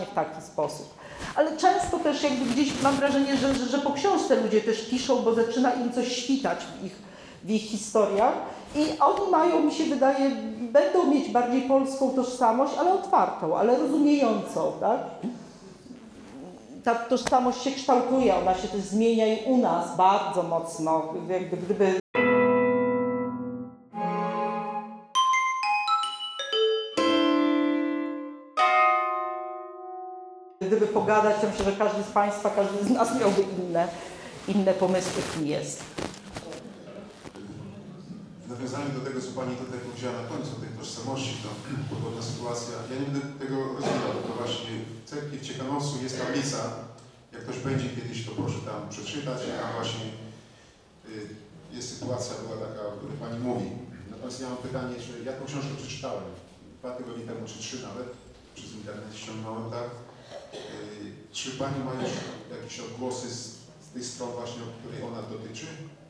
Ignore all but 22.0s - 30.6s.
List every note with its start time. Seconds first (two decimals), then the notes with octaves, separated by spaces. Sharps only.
22.15 F2 G#2 B2 B4 E5 B5
23.94 F3 G#3 A3 C#5 G#5
25.15 C6
25.33 C7
25.63 G#5
25.88 E6
26.03 F#7
26.39 C#5
26.53 A4
26.97 D4 E4 C5
28.57 F4 F#4 D#5